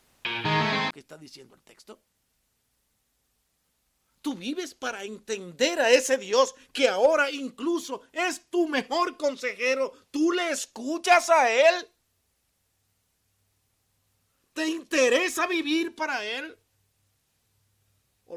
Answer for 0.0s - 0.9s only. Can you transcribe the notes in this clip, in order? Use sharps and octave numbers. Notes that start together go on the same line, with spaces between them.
A#2
D#3 G#3
A3
C4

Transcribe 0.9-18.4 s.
que está diciendo el texto? Tú vives para entender a ese Dios que ahora incluso es tu mejor consejero. Tú le escuchas a Él. ¿Te interesa vivir para Él? ¿O